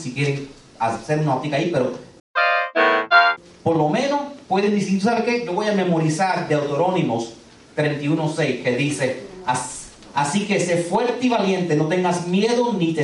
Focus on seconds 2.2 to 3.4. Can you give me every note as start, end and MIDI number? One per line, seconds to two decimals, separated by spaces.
2.36 2.62 72
2.36 2.62 74
2.36 2.62 75
2.36 2.62 77
2.76 2.99 45
2.76 2.99 51
2.76 2.99 59
2.76 2.99 63
2.76 2.99 64
3.12 3.30 39
3.12 3.30 67
3.12 3.30 77